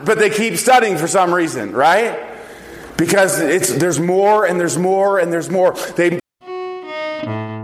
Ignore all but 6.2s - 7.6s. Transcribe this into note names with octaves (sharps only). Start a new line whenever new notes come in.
F#4
D#4
A2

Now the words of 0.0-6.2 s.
But they keep studying for some reason, right? Because it's, there's more and there's more and there's more. They